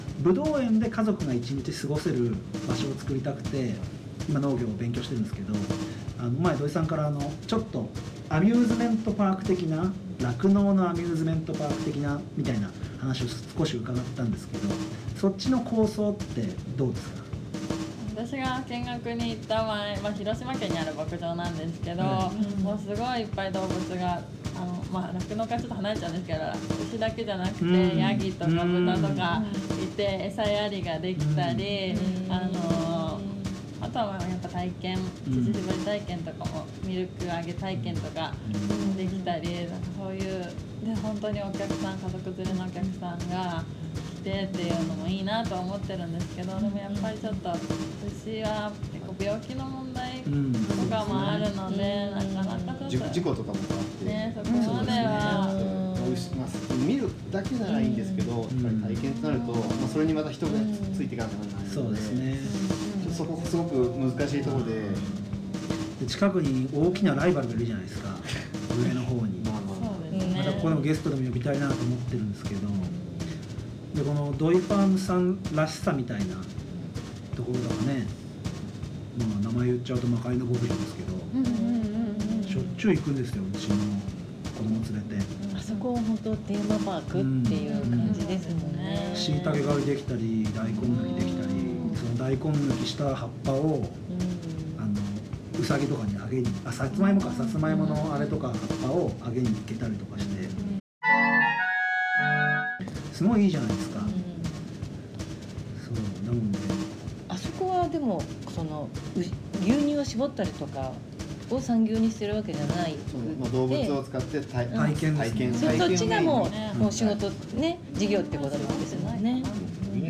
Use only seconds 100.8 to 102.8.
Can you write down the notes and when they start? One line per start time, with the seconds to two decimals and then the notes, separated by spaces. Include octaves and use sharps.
101.03 D#3 F#3 A#3 C#4 A5 B5
101.22 A5 B5
101.40 G#5 A#5
101.58 F#5 G#5
102.14 D3 G3 B3 D#4